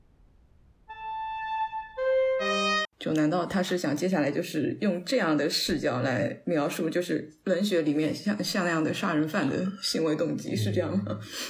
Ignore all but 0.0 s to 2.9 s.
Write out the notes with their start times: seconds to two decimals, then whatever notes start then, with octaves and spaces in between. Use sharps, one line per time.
0.90 A5
1.98 C5
2.40 G3 D#5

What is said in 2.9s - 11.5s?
就难道他是想接下来就是用这样的视角来描述，就是冷血里面像像那样的杀人犯的行为动机，是这样吗？